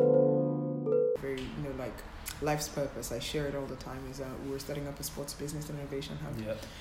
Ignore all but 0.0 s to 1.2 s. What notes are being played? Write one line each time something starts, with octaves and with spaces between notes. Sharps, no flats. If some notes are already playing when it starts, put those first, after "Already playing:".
Already playing: D2 D3 F3 B3 A4 B4 C5
C5
A4
B4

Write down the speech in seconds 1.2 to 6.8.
very you know like life's purpose. I share it all the time. Is that we're setting up a sports business innovation hub,